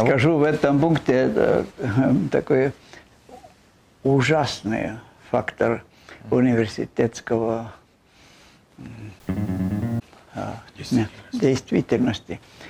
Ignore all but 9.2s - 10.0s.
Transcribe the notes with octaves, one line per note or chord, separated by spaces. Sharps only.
F#2
G#2
F#2
F#2
G#2
A#2